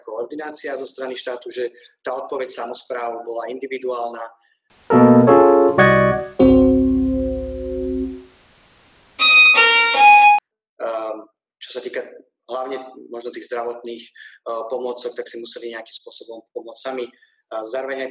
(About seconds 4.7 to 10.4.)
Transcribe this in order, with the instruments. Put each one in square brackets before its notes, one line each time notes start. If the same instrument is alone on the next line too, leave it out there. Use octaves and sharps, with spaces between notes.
[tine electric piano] B2 A#3 A4 A#4
C#4 F4 G#4 A4 C#5
C2 F#4 D5 D#5 F#5 G#6
[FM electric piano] G#1 C#2 C4 F#4 C5
[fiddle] D#6
A#4
G#5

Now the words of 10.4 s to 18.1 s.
um, čo sa týka hlavne možno tých zdravotných uh, pomôcok, tak si museli nejakým spôsobom pomôcť sami. Zároveň